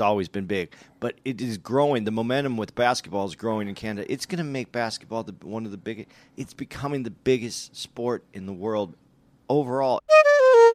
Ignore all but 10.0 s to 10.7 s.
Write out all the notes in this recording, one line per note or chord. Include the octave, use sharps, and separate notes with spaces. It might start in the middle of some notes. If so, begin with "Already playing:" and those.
D#5
D5
C5
A#4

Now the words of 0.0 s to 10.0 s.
always been big. But it is growing. The momentum with basketball is growing in Canada. It's going to make basketball the, one of the biggest. It's becoming the biggest sport in the world overall,